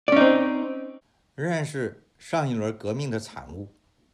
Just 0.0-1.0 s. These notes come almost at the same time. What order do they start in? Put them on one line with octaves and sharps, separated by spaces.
D5 C#4 D#4 C4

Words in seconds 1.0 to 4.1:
仍然是上一轮革命的产物。